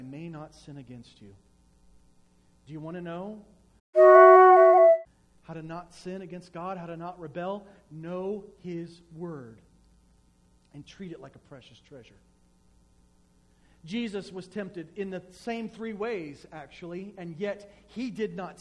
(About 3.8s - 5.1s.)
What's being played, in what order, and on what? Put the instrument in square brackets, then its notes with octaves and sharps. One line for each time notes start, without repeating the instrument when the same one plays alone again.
[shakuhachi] F#4 [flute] D#5
[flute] E5
F#5
E5
F#5
E5